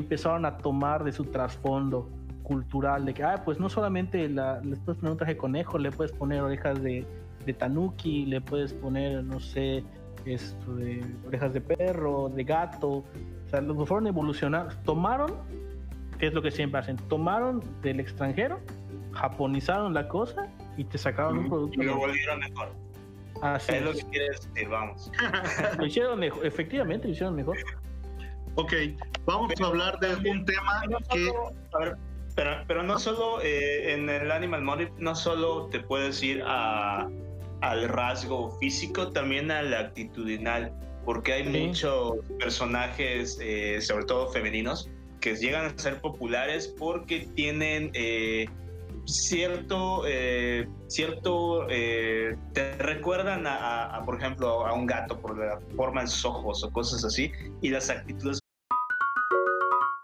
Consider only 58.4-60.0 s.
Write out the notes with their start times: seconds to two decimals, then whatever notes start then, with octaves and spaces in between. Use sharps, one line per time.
58.71 B5 D#6
58.90 F#6
59.01 C#6 F6
59.16 D#6 F#6
59.31 F#4 A#4 C#5 C#6 F6
59.46 D#6 F#6
59.61 C#6 F6
59.71 B5 D#6
59.81 C#6 F6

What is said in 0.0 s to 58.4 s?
empezaron a tomar de su trasfondo cultural, de que, ah, pues no solamente la, le puedes poner un traje de conejo, le puedes poner orejas de, de tanuki, le puedes poner, no sé, esto de orejas de perro, de gato, o sea, los fueron evolucionando, tomaron, que es lo que siempre hacen, tomaron del extranjero, japonizaron la cosa y te sacaron un producto. Y lo volvieron mejor. Así es, lo que quieres decir, vamos. lo hicieron mejor, efectivamente lo hicieron mejor. Ok, vamos a hablar de un tema que... A ver, pero, pero no solo eh, en el Animal Motive, no solo te puedes ir a, al rasgo físico, también al actitudinal porque hay muchos personajes, eh, sobre todo femeninos, que llegan a ser populares porque tienen eh, cierto, eh, cierto, te recuerdan a, por ejemplo, a un gato por la forma de sus ojos o cosas así y las actitudes